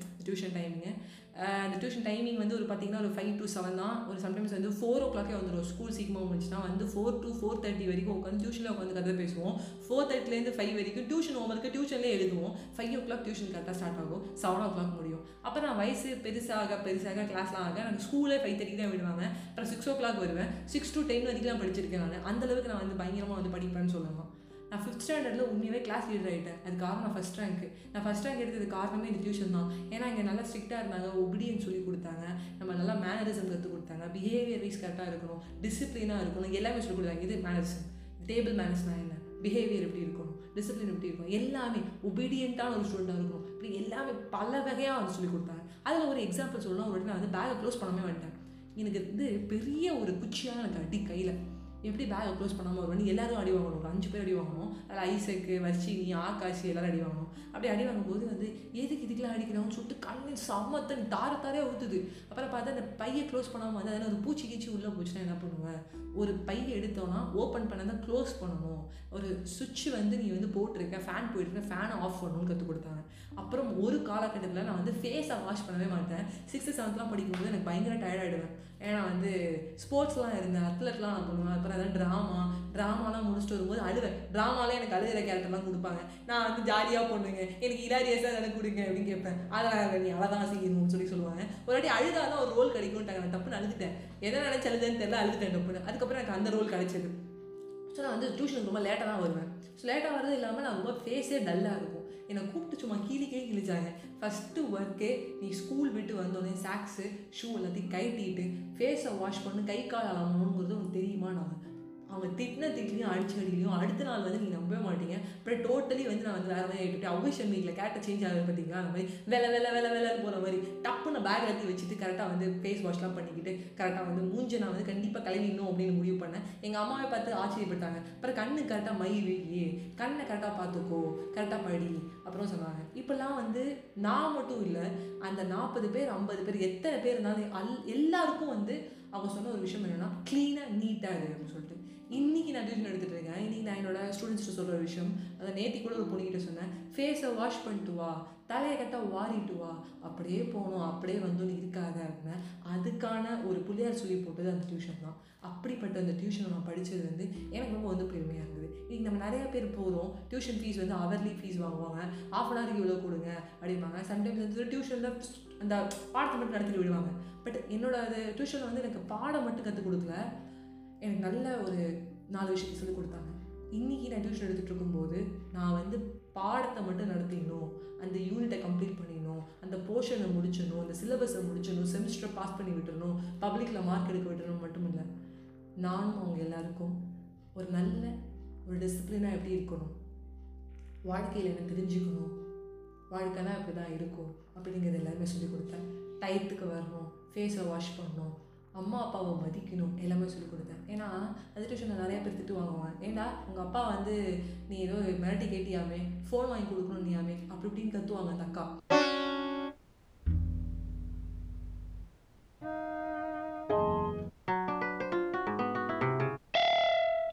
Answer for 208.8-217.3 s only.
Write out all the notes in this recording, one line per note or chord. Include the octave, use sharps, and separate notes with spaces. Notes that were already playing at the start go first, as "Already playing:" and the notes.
C#4 D4 F#4
G1 E2
D#4 F5
F#1 E2 E3 G#4 D#5 A5 C6
F#3
D4
B4
C5
F4
F#4
G#2
B3
F#4
E4
C3
C#3
E5 F5